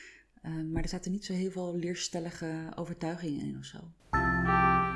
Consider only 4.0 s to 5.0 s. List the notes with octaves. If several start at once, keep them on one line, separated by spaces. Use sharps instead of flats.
C2 C3 F3 A5 E6 A6
G4